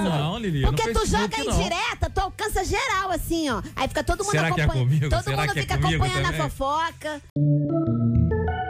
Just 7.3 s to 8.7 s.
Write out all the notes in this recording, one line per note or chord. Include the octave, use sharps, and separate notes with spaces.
D3
E4
A#2
E2
A4
F#5